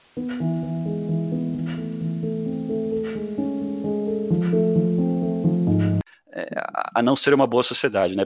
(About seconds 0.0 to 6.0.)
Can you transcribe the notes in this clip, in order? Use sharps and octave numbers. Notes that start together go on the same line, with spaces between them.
B3
E3
E3
G#3
E3
B3
E3
A3
E3
A3
C4
A3
A4
G#3
C#4
G#3
G#3
A4
F3
A3
F3
C4
A3
F3
G#2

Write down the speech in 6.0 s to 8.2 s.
é, a não ser uma boa sociedade, né?